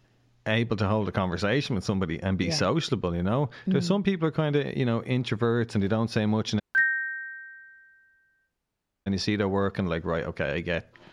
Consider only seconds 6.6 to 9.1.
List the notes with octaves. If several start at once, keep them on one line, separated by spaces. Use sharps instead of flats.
G6 A#6